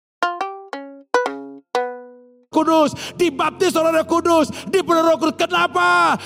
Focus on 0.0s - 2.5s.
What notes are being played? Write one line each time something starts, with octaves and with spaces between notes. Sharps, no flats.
F4
G4
C#4
B4
C#3
B3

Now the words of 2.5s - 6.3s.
kudus. Dibaptis oleh roh kudus. Dipenuhi roh kudus. Kenapa?